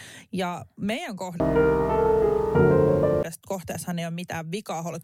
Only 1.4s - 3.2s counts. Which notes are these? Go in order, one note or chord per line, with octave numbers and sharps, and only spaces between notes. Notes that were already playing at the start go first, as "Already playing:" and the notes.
Already playing: C2 C3 D#3 G3 D#5
A#4
A4
A#4
A4
G#4
G1 F2 D3 F#3 A3 A#4
C5
C#5
D5